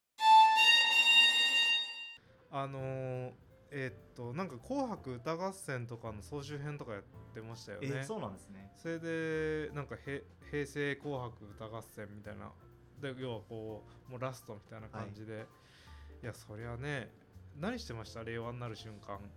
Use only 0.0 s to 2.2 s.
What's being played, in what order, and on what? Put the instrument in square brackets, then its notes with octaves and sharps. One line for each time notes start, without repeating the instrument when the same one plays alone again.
[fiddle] A5
A#5
A#5